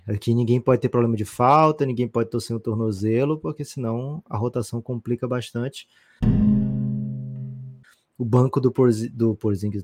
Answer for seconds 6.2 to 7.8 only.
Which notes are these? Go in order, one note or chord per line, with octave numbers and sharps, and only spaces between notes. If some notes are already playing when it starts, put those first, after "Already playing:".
C3 G#3